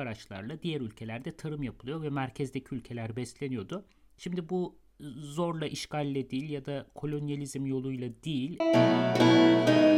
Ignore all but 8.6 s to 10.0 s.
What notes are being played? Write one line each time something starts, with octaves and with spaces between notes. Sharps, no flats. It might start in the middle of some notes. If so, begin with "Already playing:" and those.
Already playing: E4
B2 F#3 A3
F#4
B2 F#3 A3 E4
G#2 E3 A3 D#4